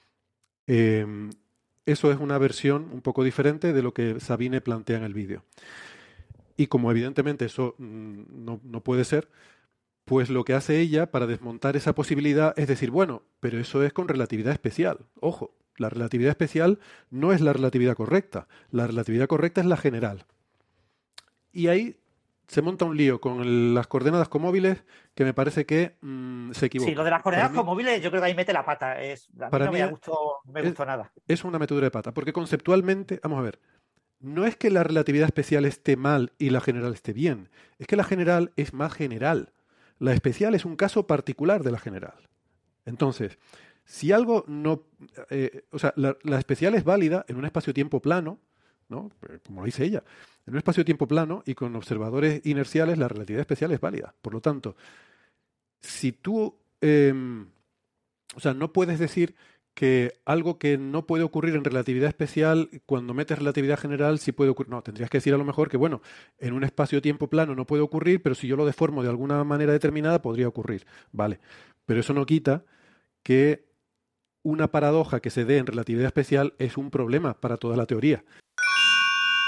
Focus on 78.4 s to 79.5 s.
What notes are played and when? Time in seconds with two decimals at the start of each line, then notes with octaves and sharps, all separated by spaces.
78.58 F#6
78.63 D7
78.67 C#6
78.72 G6
78.76 F7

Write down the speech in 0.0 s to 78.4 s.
Em, eso es una versión un poco diferente de lo que Sabine plantea en el vídeo. Y como evidentemente eso mm, no, no puede ser, pues lo que hace ella para desmontar esa posibilidad es decir, bueno, pero eso es con relatividad especial. Ojo, la relatividad especial no es la relatividad correcta. La relatividad correcta es la general. Y ahí se monta un lío con las coordenadas comóviles que me parece que mm, se equivoca. Sí, lo de las coordenadas comóviles yo creo que ahí mete la pata. Es, mí no me, gustó, me gustó nada. Es una metedura de pata, porque conceptualmente, vamos a ver, no es que la relatividad especial esté mal y la general esté bien, es que la general es más general. La especial es un caso particular de la general. Entonces, si algo no... Eh, o sea, la, especial es válida en un espacio-tiempo plano, ¿no? Eh, como dice ella. En un espacio-tiempo plano y con observadores inerciales, la relatividad especial es válida. Por lo tanto, si tú... Em, o sea, no puedes decir que algo que no puede ocurrir en relatividad especial, cuando metes relatividad general, sí puede ocurrir. No, tendrías que decir a lo mejor que, bueno, en un espacio-tiempo plano no puede ocurrir, pero si yo lo deformo de alguna manera determinada, podría ocurrir. Vale. Pero eso no quita que una paradoja que se dé en relatividad especial es un problema para toda la teoría.